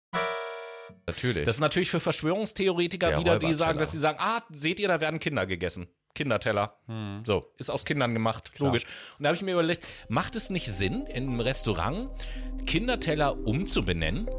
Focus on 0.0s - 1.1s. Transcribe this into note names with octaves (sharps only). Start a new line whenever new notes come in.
A#4 C#5 D5 E5 F#5 B5